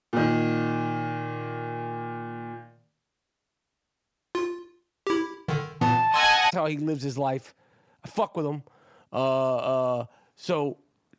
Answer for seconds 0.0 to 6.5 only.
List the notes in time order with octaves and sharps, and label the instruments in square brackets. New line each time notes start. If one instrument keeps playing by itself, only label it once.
[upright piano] A#2 D#3
[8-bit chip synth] F4
E4 G4
D3 D#3
[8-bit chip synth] A#2 E3 B3 [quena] A5
[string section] D#5 F#5 G#5 [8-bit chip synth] C6 E6 G#6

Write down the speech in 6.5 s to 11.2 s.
how he lives his life. I fuck with him. Uh, uh, so,